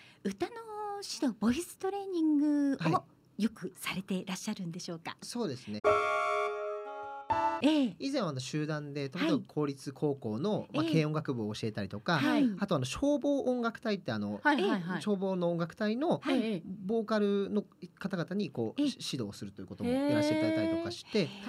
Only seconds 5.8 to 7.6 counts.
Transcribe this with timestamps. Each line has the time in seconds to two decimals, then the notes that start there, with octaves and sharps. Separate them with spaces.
5.84 G#4 D#5 F5 C#6 D6 E6
6.86 C#4
7.30 D4 E4 A5